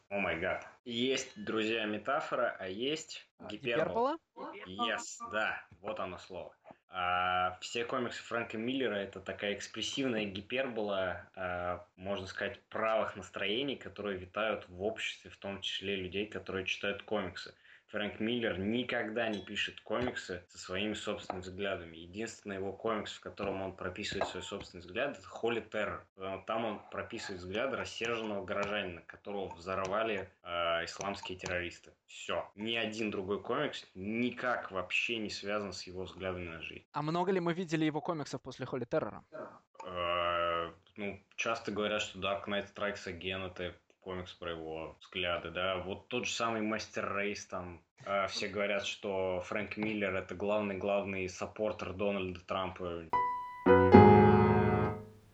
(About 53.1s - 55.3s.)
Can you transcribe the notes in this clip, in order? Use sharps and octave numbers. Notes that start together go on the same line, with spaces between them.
B5
F#2 B4
D#1 G#2 F#3 G#4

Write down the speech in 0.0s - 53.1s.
О май гад. Есть, друзья, метафора, а есть А, гипербола. Yes, да, вот оно слово. А, все комиксы Фрэнка Миллера это такая экспрессивная гипербола, а, можно сказать, правых настроений, которые витают в обществе, в том числе людей, которые читают комиксы. Фрэнк Миллер никогда не пишет комиксы со своими собственными взглядами. Единственный его комикс, в котором он прописывает свой собственный взгляд, это Холли Террор. Там он прописывает взгляды рассерженного горожанина, которого взорвали э, исламские террористы. Все. Ни один другой комикс никак вообще не связан с его взглядами на жизнь. А много ли мы видели его комиксов после Холли Террора? Э, ну, часто говорят, что Dark Knight Strikes Again это комикс про его взгляды, да. Вот тот же самый Мастер Рейс там. Э, все говорят, что Фрэнк Миллер это главный-главный саппортер Дональда Трампа.